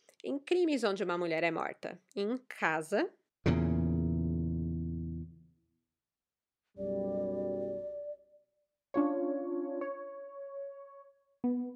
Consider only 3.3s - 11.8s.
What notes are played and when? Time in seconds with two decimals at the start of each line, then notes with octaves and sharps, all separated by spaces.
3.46 E2 A#2 C#3
6.78 B1 F#2 G3 D5
8.94 C#4 D4 F4 C#5
9.81 C#5
11.44 B3